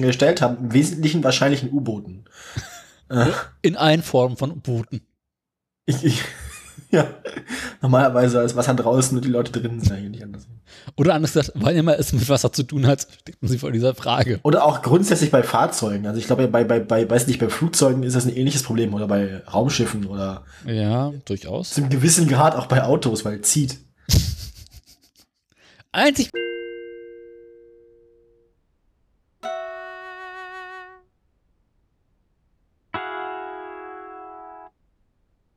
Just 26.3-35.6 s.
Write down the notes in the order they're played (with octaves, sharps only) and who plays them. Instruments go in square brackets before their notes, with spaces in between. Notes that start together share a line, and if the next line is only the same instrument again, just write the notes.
[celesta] F4 A#4 G6 C7 F7
[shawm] F#4 [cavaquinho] E5 F#5
[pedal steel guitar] E4 F#4 G#4 F5 F#5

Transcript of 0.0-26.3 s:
gestellt haben. Im Wesentlichen wahrscheinlich in U-Booten. In allen Formen von Booten. ich, ich, ja, normalerweise ist Wasser draußen und die Leute drinnen sind eigentlich nicht anders. Oder anders gesagt, weil immer es mit Wasser zu tun hat, steckt man sich vor dieser Frage. Oder auch grundsätzlich bei Fahrzeugen. Also ich glaube, bei, bei, bei, weiß nicht, bei Flugzeugen ist das ein ähnliches Problem oder bei Raumschiffen oder Ja, durchaus. zu einem gewissen Grad auch bei Autos, weil es zieht. Einzig